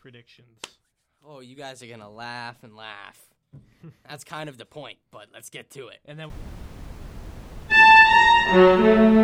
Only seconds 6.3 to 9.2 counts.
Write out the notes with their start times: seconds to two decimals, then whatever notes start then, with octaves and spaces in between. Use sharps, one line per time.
7.73 A5
8.11 A#5
8.51 F#3
8.83 A3